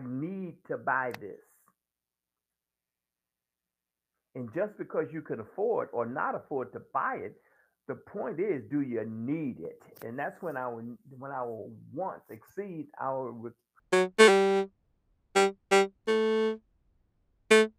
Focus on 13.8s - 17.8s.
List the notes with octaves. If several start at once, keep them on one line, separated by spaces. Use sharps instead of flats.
F#3
A3
G3
G3
G3
A3
A3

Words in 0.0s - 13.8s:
need to buy this. And just because you can afford or not afford to buy it, the point is, do you need it? And that's when our when our wants exceed our